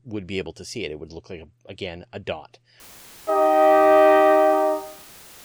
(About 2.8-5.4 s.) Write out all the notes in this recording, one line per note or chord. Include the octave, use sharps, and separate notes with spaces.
D#4 G4 D#5